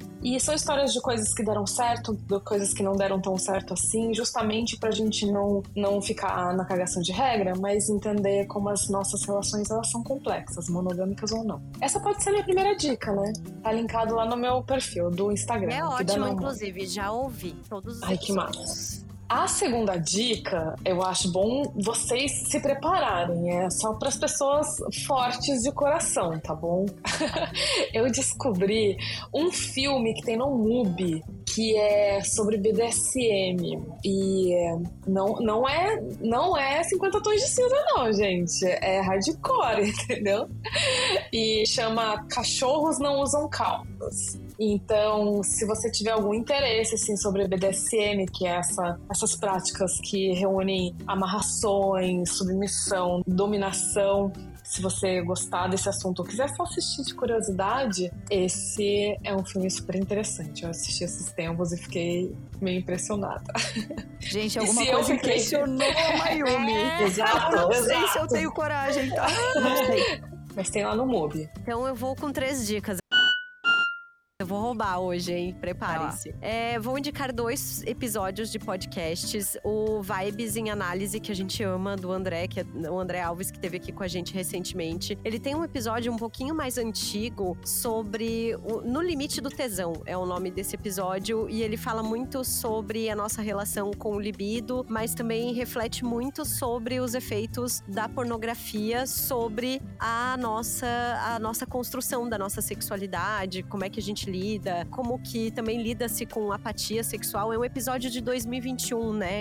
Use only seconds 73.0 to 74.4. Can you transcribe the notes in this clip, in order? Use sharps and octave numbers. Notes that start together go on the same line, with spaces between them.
F#6
F6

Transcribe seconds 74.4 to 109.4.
Eu vou roubar hoje, hein? Preparem-se. É, vou indicar dois episódios de podcasts. O Vibes em Análise, que a gente ama, do André, que é o André Alves, que teve aqui com a gente recentemente. Ele tem um episódio um pouquinho mais antigo sobre o, No Limite do Tesão, é o nome desse episódio. E ele fala muito sobre a nossa relação com o libido, mas também reflete muito sobre os efeitos da pornografia sobre a nossa, a nossa consciência construção da nossa sexualidade, como é que a gente lida, como que também lida-se com apatia sexual. É um episódio de 2021, né?